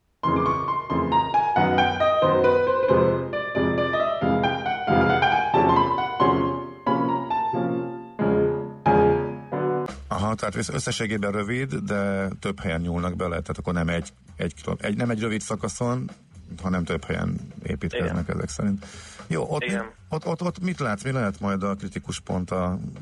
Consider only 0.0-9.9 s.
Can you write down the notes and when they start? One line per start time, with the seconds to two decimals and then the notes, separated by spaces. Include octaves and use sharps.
0.23 F2 C#3 E3 A3 C6
0.36 D6
0.46 C#6
0.68 C6
0.90 F2 C#3 E3 A3 C6
1.12 A#5
1.34 G#5
1.56 F#2 D#3 F#3 B3 F#5
1.78 G5
2.00 D#5
2.22 F#2 D#3 F#3 B3 C5
2.44 B4
2.67 C5
2.83 B4
2.88 F2 C3 F3 G#3 C5
3.33 D5
3.55 F2 C3 F3 G#3 D5
3.78 D5
3.93 D#5
4.00 E5
4.21 F2 C3 E3 G#3 F5
4.44 G5
4.66 F#5
4.87 F2 C3 E3 G#3 F5
5.01 F5
5.10 F#5
5.22 G5
5.32 G#5
5.53 E2 C3 F3 A3 C#4 A5
5.69 C6
5.76 B5
5.98 F#5
6.20 E2 C3 F3 A3 C#4 C6
6.86 C3 F3 A#3 C#4 B5
7.09 A#5
7.30 A5
7.53 C3 F3 A#3 C#4
8.19 E2 C#3 F3 G#3
8.86 E2 C#3 F3 G#3 G#5
9.52 D3 F#3 B3